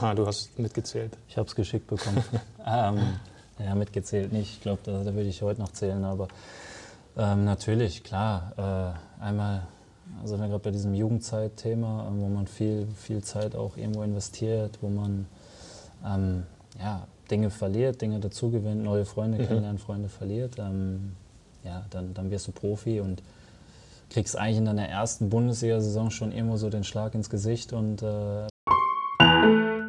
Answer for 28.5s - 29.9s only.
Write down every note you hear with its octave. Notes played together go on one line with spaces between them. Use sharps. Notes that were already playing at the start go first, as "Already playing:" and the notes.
C6 C#6
E2 F#6 F7
A3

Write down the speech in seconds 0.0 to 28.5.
Aha, du hast mitgezählt. Ich habe es geschickt bekommen. ähm, ja, mitgezählt nicht. Ich glaube, da, da würde ich heute noch zählen. Aber ähm, natürlich, klar. Äh, einmal also gerade bei diesem Jugendzeit-Thema, äh, wo man viel, viel Zeit auch irgendwo investiert, wo man ähm, ja, Dinge verliert, Dinge dazugewinnt, neue Freunde mhm. kennenlernen, Freunde verliert, ähm, ja, dann, dann wirst du Profi und kriegst eigentlich in deiner ersten Bundesliga-Saison schon irgendwo so den Schlag ins Gesicht und äh,